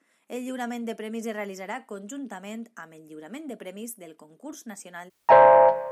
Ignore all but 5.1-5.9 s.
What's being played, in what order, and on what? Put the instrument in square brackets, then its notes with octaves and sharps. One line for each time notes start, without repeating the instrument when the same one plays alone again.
[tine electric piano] C5 D5 E5 G#5 A#5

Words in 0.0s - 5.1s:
El lliurament de premis es realitzarà conjuntament amb el lliurament de premis del Concurs Nacional